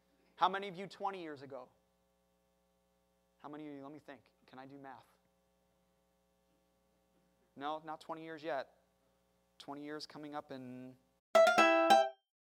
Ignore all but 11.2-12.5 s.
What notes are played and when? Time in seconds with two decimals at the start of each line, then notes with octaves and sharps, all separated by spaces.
11.35 E5
11.47 F5
11.58 E4 E5 G5
11.90 G5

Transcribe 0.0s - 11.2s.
How many of you 20 years ago? How many of you, let me think, can I do math? No, not 20 years yet. 20 years coming up in